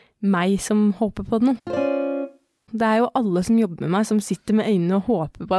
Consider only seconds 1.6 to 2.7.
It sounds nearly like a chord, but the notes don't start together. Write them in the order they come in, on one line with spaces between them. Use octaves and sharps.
F4 C5 D5 C#4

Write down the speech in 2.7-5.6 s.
Det er jo alle som jobber med meg, som sitter med øynene og håper på